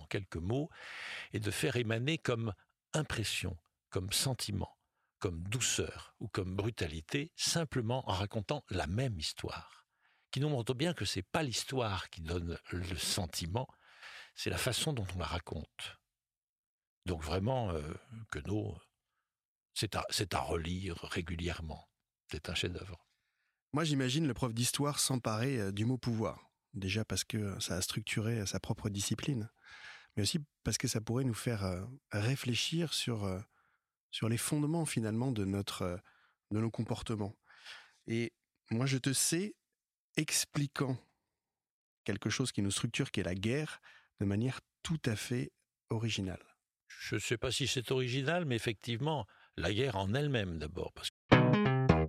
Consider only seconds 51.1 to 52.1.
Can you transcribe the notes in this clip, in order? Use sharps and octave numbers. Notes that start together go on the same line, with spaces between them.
B2 D3 D#3 F#3
G#3
C3
D#2